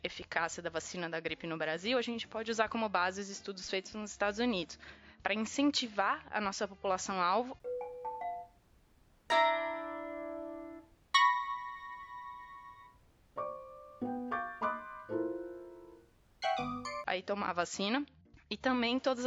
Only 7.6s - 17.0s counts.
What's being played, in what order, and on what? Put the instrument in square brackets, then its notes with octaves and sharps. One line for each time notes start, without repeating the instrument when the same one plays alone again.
[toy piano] B4
G#5
A5
F5
[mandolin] D4 E4 A#5
[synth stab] B5 C#6 A#6
[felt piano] C5 D5 C#6 D6
B3 G5
F5 C#6 D6 G6 A6
D#5 B5 C6 D6 D#6 F#6
E4 F4 A4 A#4 C5
[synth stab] E5 F#5 G5 C#6 F#6 C7
G#1 B3 D6 D#6
D5 C6 C#7 D7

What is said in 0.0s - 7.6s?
eficácia da vacina da gripe no Brasil, a gente pode usar como base os estudos feitos nos Estados Unidos para incentivar a nossa população-alvo